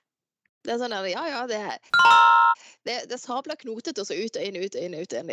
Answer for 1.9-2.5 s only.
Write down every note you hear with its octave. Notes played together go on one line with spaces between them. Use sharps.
F6
C6
A#5
E6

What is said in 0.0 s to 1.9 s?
det er sånn der, ja, ja, det,